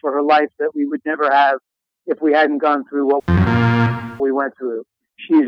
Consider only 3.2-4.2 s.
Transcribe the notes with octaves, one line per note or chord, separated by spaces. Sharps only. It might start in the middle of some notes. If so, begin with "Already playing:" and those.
F2
F#2
A#2